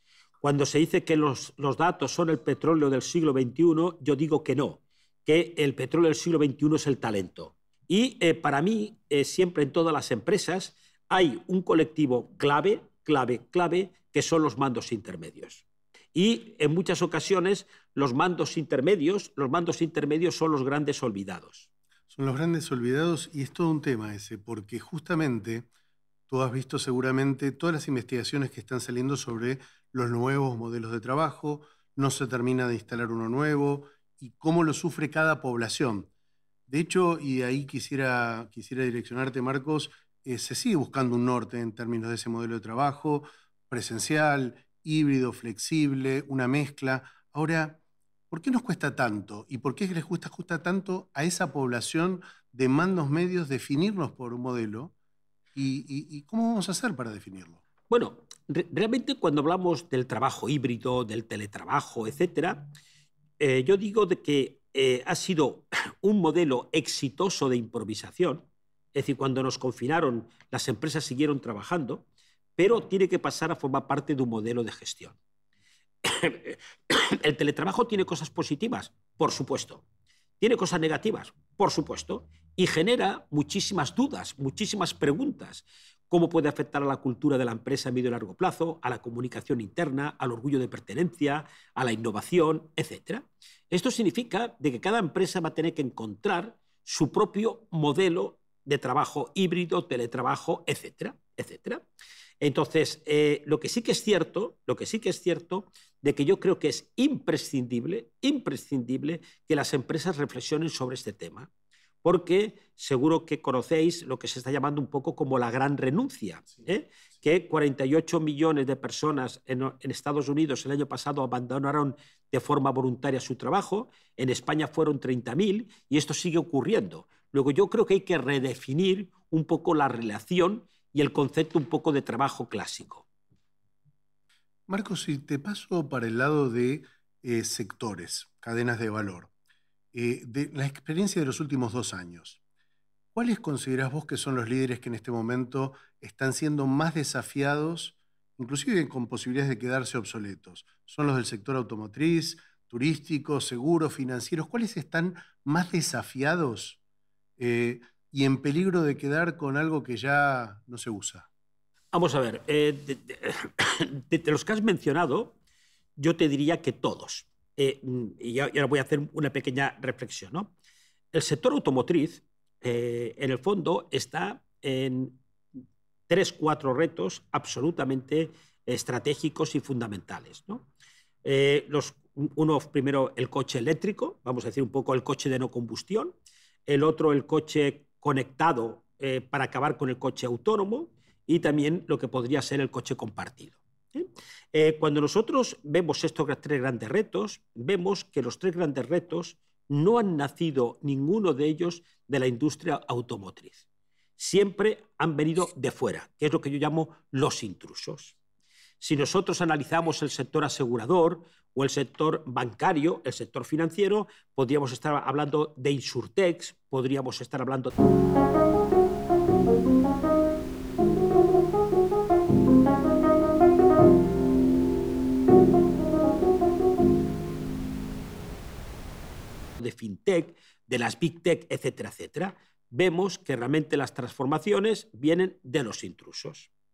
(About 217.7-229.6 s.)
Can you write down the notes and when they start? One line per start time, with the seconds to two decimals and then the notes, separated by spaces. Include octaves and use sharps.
217.78 C#2 C#3 F#3
218.15 C#4
218.34 D#4
218.53 G#4
218.72 F#4
219.10 F4
219.28 C2 A#2 F#3 F#4
219.47 A#3
219.65 C4
219.84 C#4
220.03 D#4
220.78 D#2 D#3 G#3 F4
220.97 F#4
221.11 F#4
221.16 F4
221.28 F#4
221.34 F4
221.53 G#4
221.72 F#4
221.91 G#4
222.10 F4
222.28 C2 C3 F3 G#3
222.47 C4
222.66 C#4
222.84 D#4
223.03 D#4
223.22 D#4
223.40 F4
223.59 F#4
223.70 D#4
223.78 C2 C3 F3 F4
225.28 C2 A#2 F3 G#3 F#4
225.53 F4
225.79 D#4
225.93 D#4
226.03 C#4
226.22 F#4
226.41 F4
226.60 F#4
226.78 F2 D#3 G#3 F4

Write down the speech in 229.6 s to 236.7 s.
de fintech, de las big tech, etcétera, etcétera. Vemos que realmente las transformaciones vienen de los intrusos.